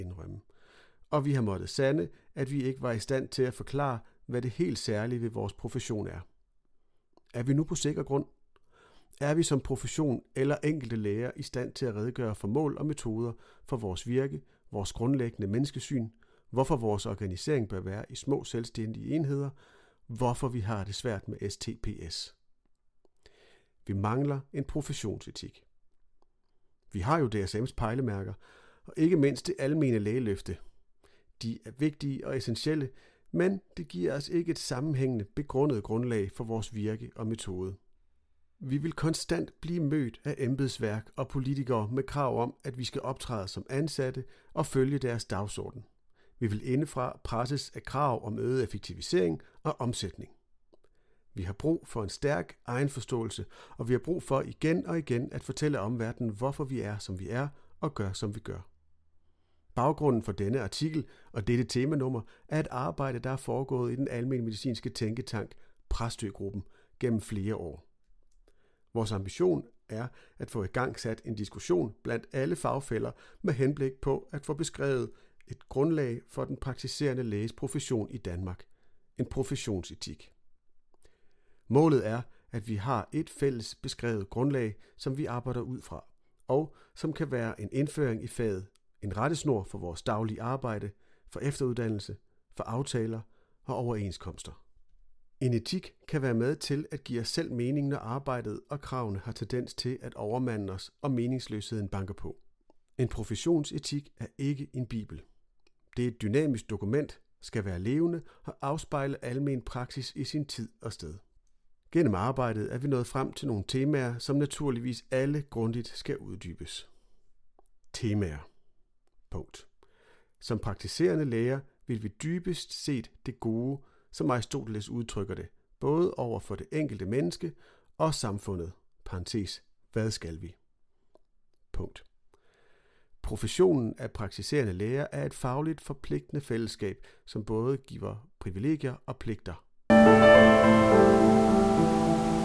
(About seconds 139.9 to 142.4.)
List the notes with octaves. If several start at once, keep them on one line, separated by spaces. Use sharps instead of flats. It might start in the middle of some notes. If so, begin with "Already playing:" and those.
Already playing: A2 A3 D4 D5 G5
A2 A4
D5
A2 C5
A2 C5
G3 A4
A2
G3
E3
E3